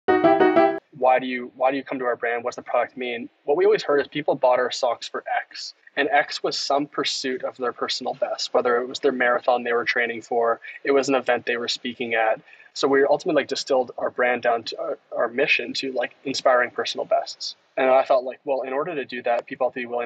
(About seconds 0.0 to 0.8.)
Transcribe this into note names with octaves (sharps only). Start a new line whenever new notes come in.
D#4 F#4
E4 G4
D#4 F#4
E4 G4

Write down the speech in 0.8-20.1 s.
why do you why do you come to our brand? What's the product mean? What we always heard is people bought our socks for X, and X was some pursuit of their personal best, whether it was their marathon they were training for, it was an event they were speaking at. So we ultimately like distilled our brand down to our, our mission to like inspiring personal bests. And I felt like, well, in order to do that, people have to be willing